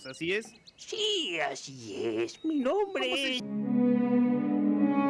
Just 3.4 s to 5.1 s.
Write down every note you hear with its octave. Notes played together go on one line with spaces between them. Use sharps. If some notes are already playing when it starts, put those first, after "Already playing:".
Already playing: C#3 G#3
B3
D3 G#3
C#4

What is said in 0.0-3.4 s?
¿así es? Sí, así es. Mi nombre ¿Cómo se